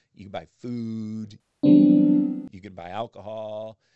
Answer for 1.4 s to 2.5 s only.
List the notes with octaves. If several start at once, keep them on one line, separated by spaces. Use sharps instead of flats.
E3 F#3 G3 B3 C4 D4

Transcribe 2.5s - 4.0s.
You can buy alcohol.